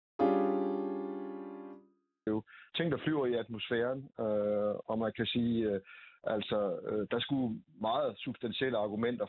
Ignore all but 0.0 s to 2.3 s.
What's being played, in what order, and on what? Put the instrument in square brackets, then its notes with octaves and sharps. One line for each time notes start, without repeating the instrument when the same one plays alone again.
[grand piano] G3 C#4 D4 F4 G4 G#4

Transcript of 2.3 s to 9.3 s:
jo ting, der flyver i atmosfæren, øh, og man kan sige, øh, altså, øh, der skulle meget substantielle argumenter